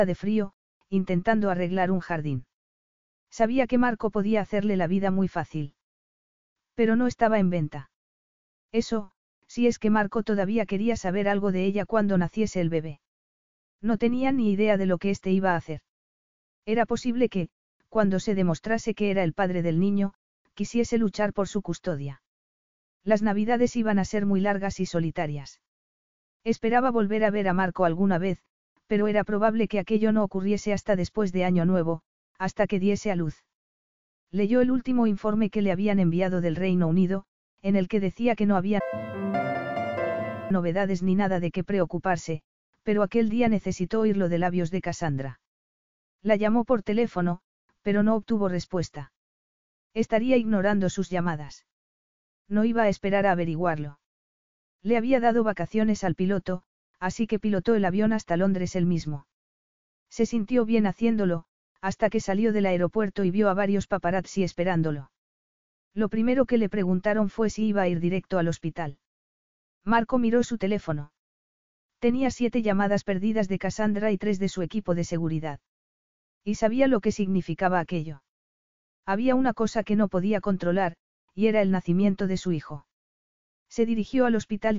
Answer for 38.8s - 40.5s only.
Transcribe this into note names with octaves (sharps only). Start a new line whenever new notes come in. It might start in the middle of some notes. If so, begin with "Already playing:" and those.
Already playing: C5 E5
A2
G3
C3 D5 F5
F3 D5 F5
A2 D5 F5
F3 C5 E5
A2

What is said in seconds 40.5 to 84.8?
novedades ni nada de qué preocuparse, pero aquel día necesitó oírlo de labios de Cassandra. La llamó por teléfono, pero no obtuvo respuesta. Estaría ignorando sus llamadas. No iba a esperar a averiguarlo. Le había dado vacaciones al piloto, así que pilotó el avión hasta Londres él mismo. Se sintió bien haciéndolo, hasta que salió del aeropuerto y vio a varios paparazzi esperándolo. Lo primero que le preguntaron fue si iba a ir directo al hospital. Marco miró su teléfono. Tenía siete llamadas perdidas de Cassandra y tres de su equipo de seguridad. Y sabía lo que significaba aquello. Había una cosa que no podía controlar, y era el nacimiento de su hijo. Se dirigió al hospital